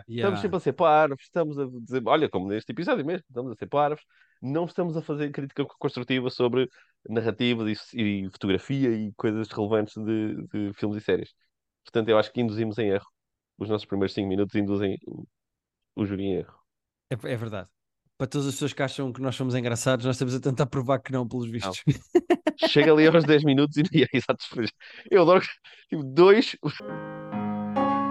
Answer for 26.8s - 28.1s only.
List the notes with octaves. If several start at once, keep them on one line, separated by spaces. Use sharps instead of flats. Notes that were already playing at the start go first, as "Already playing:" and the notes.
Already playing: G#3 C4
D#3
G#2
C#4 G#5